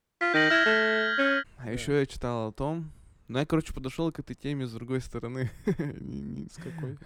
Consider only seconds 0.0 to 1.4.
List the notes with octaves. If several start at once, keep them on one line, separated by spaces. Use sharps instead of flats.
F4 B6
D#3 G6 A#6 F#7
E4 F6 G#6
A3
C#4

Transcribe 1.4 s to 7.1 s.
А Да. еще я читал о том, ну, я, короче, подошел к этой теме с другой стороны. С какой?